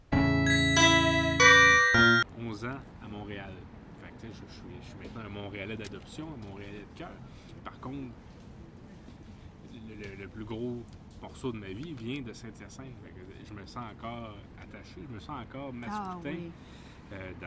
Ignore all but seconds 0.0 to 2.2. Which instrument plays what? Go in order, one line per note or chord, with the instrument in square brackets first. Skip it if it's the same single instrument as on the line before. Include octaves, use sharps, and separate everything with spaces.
[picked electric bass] E2 A2 C#3 [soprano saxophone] E5
[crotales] G#6 B6
[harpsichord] E4
[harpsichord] B4 [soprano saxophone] D6 [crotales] G6 A#6
[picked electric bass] A#2 [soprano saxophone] F4 [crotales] F6